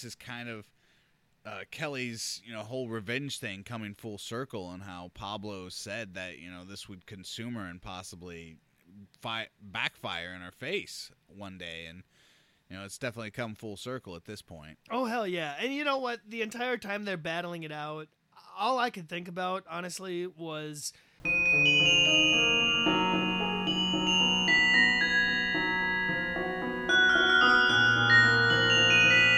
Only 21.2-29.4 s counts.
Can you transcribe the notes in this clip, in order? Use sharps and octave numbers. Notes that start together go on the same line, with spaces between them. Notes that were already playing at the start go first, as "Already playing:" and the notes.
F3 D#7
D#7
D3
F#7
F3
F7
D#4 F7
A#3
A#3
F#3
F#3
G#4
F#3 F#7
F#3
F7
B3
F#3 B6
B3 A#6
B3 G#6
B3
F#3
B3
F3
F#4
B3
F#4 F#6
F6
F#4
F6
B3 D#6
F6
A#2 F#6
A#2
A#6
A#3
F3 F#7
F7
F3
D#7
F3
B6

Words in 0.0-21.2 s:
is kind of uh, Kelly's you know whole revenge thing coming full circle, and how Pablo said that you know this would consume her and possibly fi- backfire in her face one day, and you know it's definitely come full circle at this point. Oh hell yeah! And you know what? The entire time they're battling it out, all I could think about honestly was